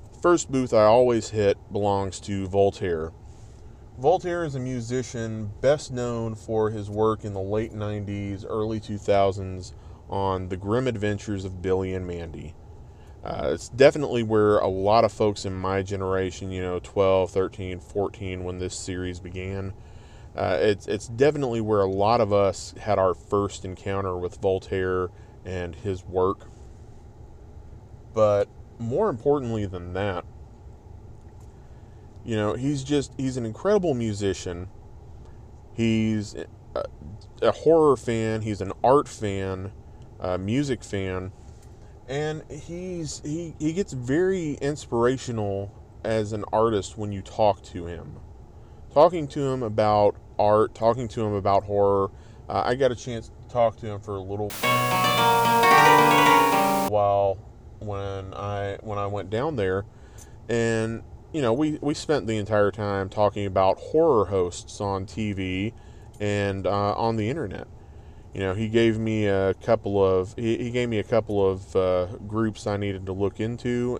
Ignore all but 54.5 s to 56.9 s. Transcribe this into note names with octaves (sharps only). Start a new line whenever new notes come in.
B2 C#5
F#3
D5
A#3
A#3
F#4
D3 G4
A#4
B4
A#3
C#5
B4
C#3 A#4
G3